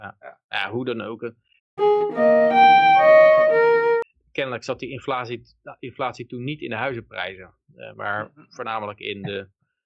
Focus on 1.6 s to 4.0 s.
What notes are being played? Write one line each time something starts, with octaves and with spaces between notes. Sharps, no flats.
G#4
A#3 D#5
G5
C#5 D#5
A#4